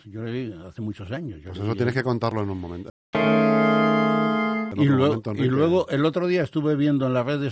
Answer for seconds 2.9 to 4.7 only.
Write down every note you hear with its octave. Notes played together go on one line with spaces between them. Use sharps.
D#3 A3 C#4 G#4 F5 C6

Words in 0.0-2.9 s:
Yo lo vi hace muchos años. Yo Pues eso tienes que contarlo en un momento.